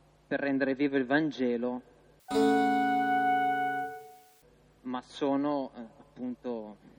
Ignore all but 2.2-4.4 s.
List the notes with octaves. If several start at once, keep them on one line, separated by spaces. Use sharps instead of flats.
C#3 A3 F#5